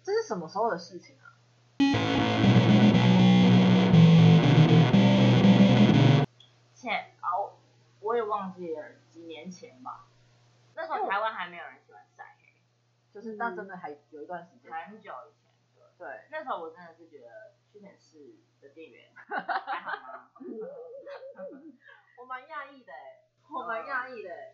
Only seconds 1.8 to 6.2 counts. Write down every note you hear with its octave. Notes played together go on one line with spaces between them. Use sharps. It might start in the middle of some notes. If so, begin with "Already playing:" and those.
Already playing: C#4
A2
A2
B2 G3
F#3
B2 G#3
G#3
B2 F#3
B2
A#2
A#2
A#2 E3
A#2
B2 D3
D#3
B2 E3
B2 G3
B2
F#3
B2 G3
G3
B2
G#3
D#3
B2 D3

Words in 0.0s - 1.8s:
这是什么时候的事情啊？